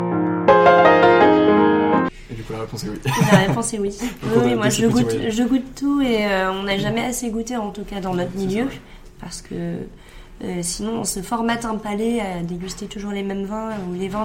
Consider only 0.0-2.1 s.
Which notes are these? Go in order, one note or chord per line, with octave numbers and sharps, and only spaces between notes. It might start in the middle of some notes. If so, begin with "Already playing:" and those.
Already playing: A#2 F3
G#2
F3 G#4 C5
C5 F5
F5
G#2 A#4 D#5
F4 A#4
F2 D#4 G#4
G#3
D#3 A#3
F3 C4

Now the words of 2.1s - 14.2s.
Et du coup la réponse est oui. la réponse est oui. Oui, moi je goûte, voyages. je goûte tout et euh, on n'a jamais assez goûté en tout cas dans notre milieu ça. parce que sinon on se formate un palais à déguster toujours les mêmes vins ou les vins